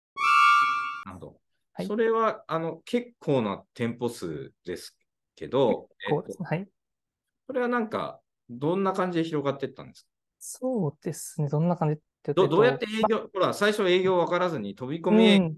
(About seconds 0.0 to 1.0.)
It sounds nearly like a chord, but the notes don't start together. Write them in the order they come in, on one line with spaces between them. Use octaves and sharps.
C#6 D6 E6 F6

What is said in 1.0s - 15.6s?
なるほど。はいそれは、あの、結構な店舗数ですけど、こうですね。はい。これはなんか、どんな感じで広がっていったんですか？そうですね。どんな感じってどどうやって営業、ほら、最初営業分からずに飛び込み営